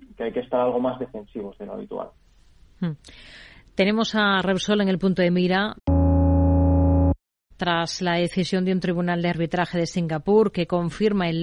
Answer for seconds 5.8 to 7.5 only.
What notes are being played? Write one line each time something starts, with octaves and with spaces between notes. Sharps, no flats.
E2 C#4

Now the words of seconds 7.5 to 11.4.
tras la decisión de un tribunal de arbitraje de Singapur que confirma el